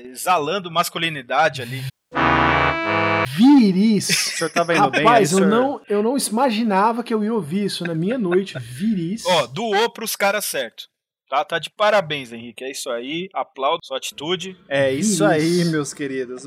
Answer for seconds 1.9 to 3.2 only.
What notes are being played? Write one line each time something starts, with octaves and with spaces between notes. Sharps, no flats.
D#2 C#3 E3 B3
E4
G#2 E3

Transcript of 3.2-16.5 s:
Viris. O senhor tava indo Rapaz, bem aí, eu senhor? não, eu não imaginava que eu ia ouvir isso na minha noite. Viris. Ó, doou pros caras certo. Tá, tá de parabéns, Henrique. É isso aí. Aplaudo sua atitude. É isso aí, meus queridos.